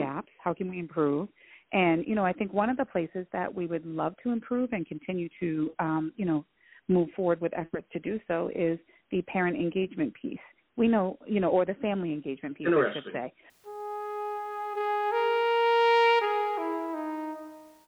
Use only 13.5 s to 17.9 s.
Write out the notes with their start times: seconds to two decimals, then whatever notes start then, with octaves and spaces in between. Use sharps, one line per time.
13.66 G#4
14.75 G#4
15.12 A#4
16.21 G#4
16.58 E4
16.94 D#4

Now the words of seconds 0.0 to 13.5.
gaps? How can we improve? And, you know, I think one of the places that we would love to improve and continue to, um, you know, move forward with efforts to do so is the parent engagement piece. We know, you know, or the family engagement piece, I should say.